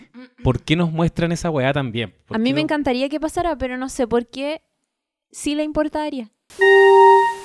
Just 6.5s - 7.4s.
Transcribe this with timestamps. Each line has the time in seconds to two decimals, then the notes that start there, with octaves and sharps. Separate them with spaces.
6.61 G4 A#5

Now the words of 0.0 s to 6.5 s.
¿Por qué nos muestran esa weá también? ¿Por A mí me no- encantaría que pasara, pero no sé por qué sí le importaría.